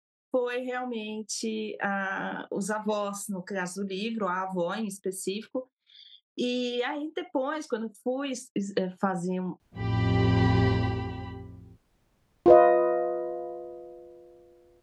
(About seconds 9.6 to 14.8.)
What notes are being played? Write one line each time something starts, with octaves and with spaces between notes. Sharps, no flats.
A1 F2 G4 B5
F4 B4 D#5